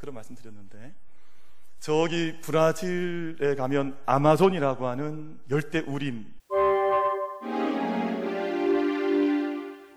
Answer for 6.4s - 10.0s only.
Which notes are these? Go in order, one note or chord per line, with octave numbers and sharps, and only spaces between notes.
G4 D5 C6
A#3 C4 C#4 D#4 G4 G#4
F#3 A3 A#3 C#4 G#4
D4 F4 G4